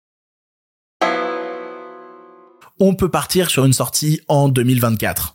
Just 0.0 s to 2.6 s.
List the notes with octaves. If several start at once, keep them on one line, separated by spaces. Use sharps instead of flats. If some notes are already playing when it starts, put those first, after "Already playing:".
F3 F#3 B3 E4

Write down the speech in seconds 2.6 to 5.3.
On peut partir sur une sortie en 2024.